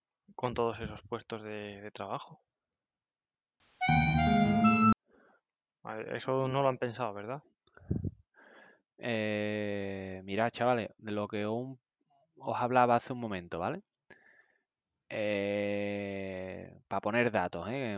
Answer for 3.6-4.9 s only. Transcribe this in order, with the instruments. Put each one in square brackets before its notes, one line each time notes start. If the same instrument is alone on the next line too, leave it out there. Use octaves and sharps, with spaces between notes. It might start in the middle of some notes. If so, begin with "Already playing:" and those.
[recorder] F#5
[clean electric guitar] D#2 [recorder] G5
[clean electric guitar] D#2
[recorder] F5
[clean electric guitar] G#3
A2
[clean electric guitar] A2 [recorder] E6